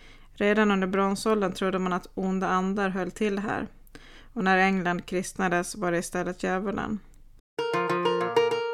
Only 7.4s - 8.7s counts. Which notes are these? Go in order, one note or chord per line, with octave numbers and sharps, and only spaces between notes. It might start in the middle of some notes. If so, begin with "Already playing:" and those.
A#4
F3
F3
A#4
A#2
A#4
A#4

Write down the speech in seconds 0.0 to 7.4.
Redan under bronsåldern trodde man att onda andar höll till här. Och när England kristnades var det istället djävulen.